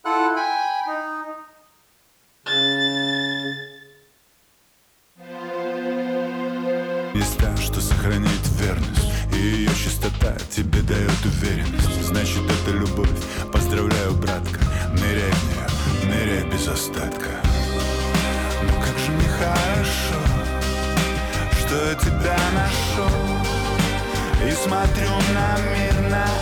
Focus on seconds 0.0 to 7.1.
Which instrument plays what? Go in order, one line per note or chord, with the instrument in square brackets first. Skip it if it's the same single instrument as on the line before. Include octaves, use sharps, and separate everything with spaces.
[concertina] E4 F4 A4 F#5 F#6
G5 G#5 B5
D#4
[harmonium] C#3 [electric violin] A6
[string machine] F3 B3 F4 C5